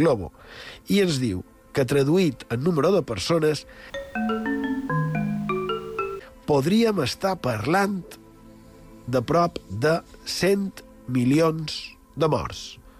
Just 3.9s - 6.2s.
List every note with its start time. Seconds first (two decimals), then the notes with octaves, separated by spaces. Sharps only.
3.94 C#5
4.15 A3
4.29 A4
4.46 C#4
4.64 C4
4.90 D#3
5.15 G#3
5.49 F#4
5.69 A4
5.99 G4